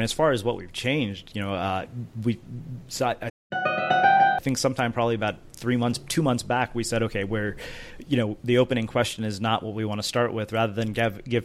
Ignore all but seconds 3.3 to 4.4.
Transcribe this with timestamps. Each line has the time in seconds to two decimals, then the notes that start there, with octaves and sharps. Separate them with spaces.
3.52 F#5
3.65 D#5
3.78 E5
3.90 F#5
4.03 G5
4.20 G5